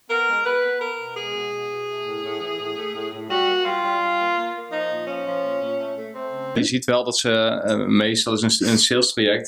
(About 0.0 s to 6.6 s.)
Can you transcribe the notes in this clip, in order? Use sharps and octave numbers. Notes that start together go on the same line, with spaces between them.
B3 A#4
G#3
B3 B4
B3
B3 A#4
B2
G#3 G#4
B2
B2
B2
A3
A2
A2
E3
A2
A3
A2
A2
G3 F#4
A#3
G3 F4
G3
G3
A#3
A#3
A#3
F3 D#4
A#2
F3 C#4
F3
A#2
A#2
A3
A3
A3 C4
C#3